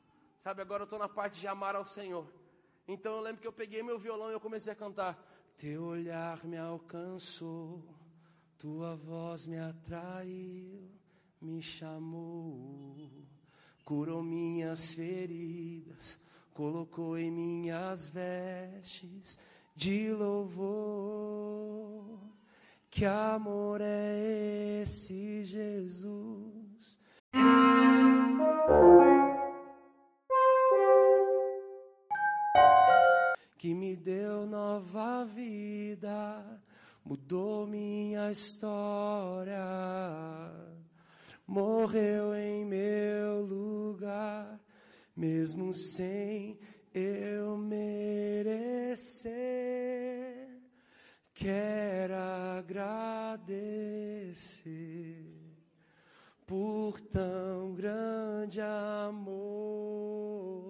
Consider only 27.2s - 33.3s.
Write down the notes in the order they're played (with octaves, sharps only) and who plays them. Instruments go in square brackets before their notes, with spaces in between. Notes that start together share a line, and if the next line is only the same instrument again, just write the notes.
[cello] A#3 C4
[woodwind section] D#4
D2
F3
C#4
[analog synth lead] C5
[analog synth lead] G4 [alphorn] C5
[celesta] G#5 G6
[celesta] D5 F5 C6 [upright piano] F#5
[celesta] C5 F5 F6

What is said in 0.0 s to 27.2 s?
Sabe, agora eu estou na parte de amar ao Senhor. Então eu lembro que eu peguei meu violão e eu comecei a cantar. Teu olhar me alcançou tua voz me atraiu, me chamou, curou minhas feridas, colocou em minhas vestes de louvor. Que amor é esse, Jesus,